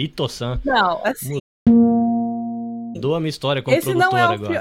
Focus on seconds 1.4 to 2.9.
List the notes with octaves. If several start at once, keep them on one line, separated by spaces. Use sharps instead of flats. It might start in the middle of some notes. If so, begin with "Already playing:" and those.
A#3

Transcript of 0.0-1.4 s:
Ito-san. Não, assim.